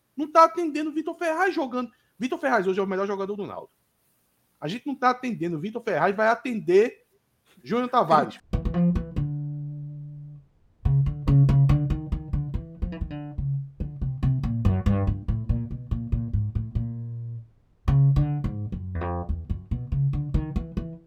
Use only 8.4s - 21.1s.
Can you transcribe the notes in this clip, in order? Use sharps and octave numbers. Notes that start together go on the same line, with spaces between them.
E3
E3
F3
E3
D3
C#3
D3
C#3
C#3
D3
D#3
D#3
D3
E3
F3
E3
D#3
D3
C#3
D3
C3
C3
A#2
F#2
G2
G2
A2
A#2
B2
A#2
A#2
G#2
A2
A#2
C#3
D3
G#2
F#2
E2
F2
E2
F#2
B2
C#3
D3
D#3
E3
E3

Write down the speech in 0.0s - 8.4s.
Não tá atendendo Vitor Ferraz jogando. Vitor Ferraz hoje é o melhor jogador do Naldo. A gente não tá atendendo. Vitor Ferraz vai atender Júnior Tavares.